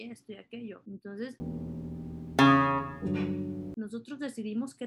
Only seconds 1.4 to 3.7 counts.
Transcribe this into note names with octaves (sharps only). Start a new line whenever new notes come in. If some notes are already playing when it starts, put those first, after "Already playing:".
Already playing: E1 D#2
C#3
G2 D3 F#3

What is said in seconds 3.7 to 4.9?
nosotros decidimos qué